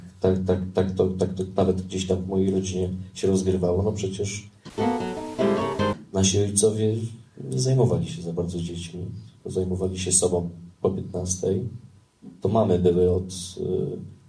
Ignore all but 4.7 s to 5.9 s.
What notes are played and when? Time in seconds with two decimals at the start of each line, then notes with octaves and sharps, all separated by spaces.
4.78 A#3 B3 D4 F#4 A4
5.00 F#3
5.17 D#4
5.38 A#2 D3 G3 G#3 C4 E4
5.58 C#3 A3 A#4 C#5
5.79 G2 D#3 G#3 D4 C5